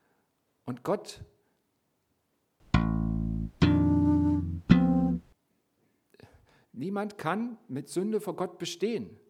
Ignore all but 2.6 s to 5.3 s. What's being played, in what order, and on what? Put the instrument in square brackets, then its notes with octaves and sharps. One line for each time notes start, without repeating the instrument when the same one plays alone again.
[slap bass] A1
[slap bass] F2 A#2 D#3 [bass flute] D4
[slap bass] D2 F3 B3 [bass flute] C4